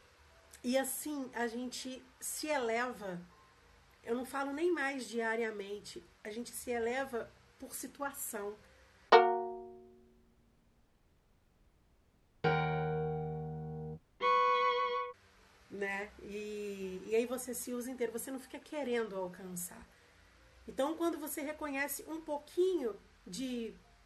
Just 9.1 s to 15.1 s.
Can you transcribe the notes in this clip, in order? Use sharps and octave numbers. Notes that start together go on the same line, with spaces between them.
A#3 F#4 A#4
D#2 A#4 F#5 G5
B4 C#6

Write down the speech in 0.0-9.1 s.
E assim a gente se eleva. Eu não falo nem mais diariamente, a gente se eleva por situação,